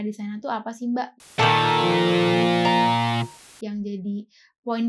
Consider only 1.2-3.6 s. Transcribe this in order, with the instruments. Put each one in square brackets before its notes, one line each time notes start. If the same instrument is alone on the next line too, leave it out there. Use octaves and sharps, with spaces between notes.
[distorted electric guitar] A#2 [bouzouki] D#3 A#3 A4
[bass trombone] F3
[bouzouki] A#5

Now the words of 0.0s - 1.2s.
di sana tuh apa sih Mbak